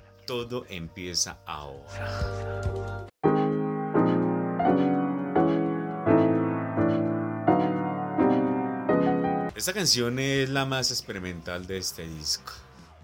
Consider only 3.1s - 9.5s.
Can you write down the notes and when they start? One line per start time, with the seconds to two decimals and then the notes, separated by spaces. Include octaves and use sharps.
3.24 D#3 G#3 C4 G5
3.94 A#2 F3 G#3 C4 D#4
4.59 F5
4.65 C#3 F#3 B3 D4 F#5
5.35 E3 G#3 C#4 F#5
6.06 A2 E3 A3 C4 D#4 E5
6.77 A2 E3 A3 D4
7.47 D3 F#3 B3 D#4 F5
8.18 B2 G3 C4 D#4
8.89 C#3 F3 G#3 B3 D#5
9.06 F#5
9.24 G5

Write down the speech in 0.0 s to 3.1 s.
Todo empieza ahora.